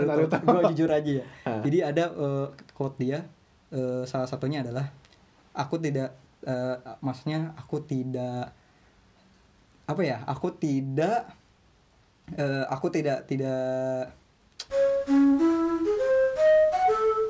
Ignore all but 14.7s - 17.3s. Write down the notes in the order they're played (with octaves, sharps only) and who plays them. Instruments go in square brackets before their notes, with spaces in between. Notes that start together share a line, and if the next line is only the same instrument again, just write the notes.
[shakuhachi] C#5
C#4
E4
G#4
C5
D#5
F#5
A4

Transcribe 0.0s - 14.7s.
Naruto, Naruto. gue jujur aja ya Ah. jadi ada eh, quote dia eh, salah satunya adalah aku tidak eh, maksudnya aku tidak apa ya aku tidak eh, aku tidak tidak